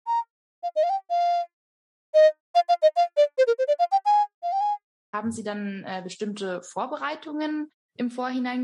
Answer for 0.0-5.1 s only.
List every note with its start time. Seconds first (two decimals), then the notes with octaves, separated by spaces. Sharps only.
0.07 A#5
0.63 F5
0.76 D#5
0.83 F5
0.90 G5
1.10 F5
2.14 D#5
2.55 F5
2.69 F5
2.82 D#5
2.96 F5
3.17 D5
3.38 C5
3.47 A#4
3.59 C5
3.68 D5
3.79 F5
3.92 G5
4.06 G#5
4.43 F5
4.52 G5
4.61 G#5